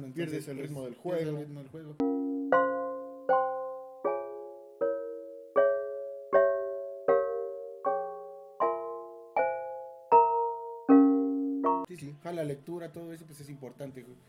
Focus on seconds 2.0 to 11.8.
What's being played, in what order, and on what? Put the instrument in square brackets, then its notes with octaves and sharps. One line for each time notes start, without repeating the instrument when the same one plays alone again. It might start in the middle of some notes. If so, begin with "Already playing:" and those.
Already playing: [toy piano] C#4 F4 A#4 F5
C5 F5 C6
C5 G5 C6
F4 G#4 C#5 E5 G#5
E4 A#4 C#5
G#4 C#5 E5
G4 C#5 E5
G4 A#4 C#5 F5
G#4 C#5 G5 C#6
F4 A#4 E5 G#5 C6
C5 E5 G#5
A#4 E5 A#5
C#4 G4 A#4 F5
F4 A#4 E5 A#5 C#6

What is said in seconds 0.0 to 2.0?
entonces, Pierdes el pues, ritmo del pierdes juego. el ritmo del juego.